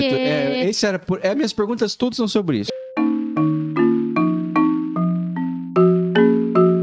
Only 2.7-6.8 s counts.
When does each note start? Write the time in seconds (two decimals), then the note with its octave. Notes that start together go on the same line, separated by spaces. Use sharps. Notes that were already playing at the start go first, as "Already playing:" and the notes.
Already playing: C5
2.97 A#3 C#4 D#4
3.36 D#3 D#4
3.76 A#3 C#4 F4
4.16 F3 D#4
4.56 C4 D#4
4.96 F3
5.36 C4
5.76 F3 F#4
6.15 A#3 C#4 G#4
6.56 F3 F#4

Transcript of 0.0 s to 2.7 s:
é, esse era por... é, minhas perguntas todas são sobre isso.